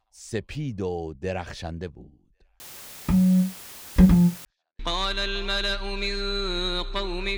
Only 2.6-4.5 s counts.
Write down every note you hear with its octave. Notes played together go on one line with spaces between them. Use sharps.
F#3
F#3
F3